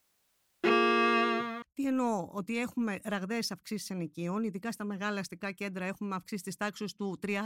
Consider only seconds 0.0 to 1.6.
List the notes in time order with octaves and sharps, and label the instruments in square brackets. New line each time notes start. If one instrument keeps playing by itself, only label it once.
[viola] A#3 [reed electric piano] F4 G#4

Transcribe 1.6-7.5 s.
Τι εννοώ, ότι έχουμε ραγδαίες αυξήσεις ενοικίων, ειδικά στα μεγάλα αστικά κέντρα έχουμε αυξήσεις της τάξης του 30,